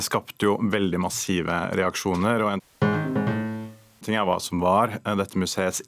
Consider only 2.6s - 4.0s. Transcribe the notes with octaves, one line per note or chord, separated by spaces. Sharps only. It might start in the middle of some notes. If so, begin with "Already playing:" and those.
G#2
D#3
C3
G#2
A2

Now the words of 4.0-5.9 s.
ting er hva som var eh, dette museets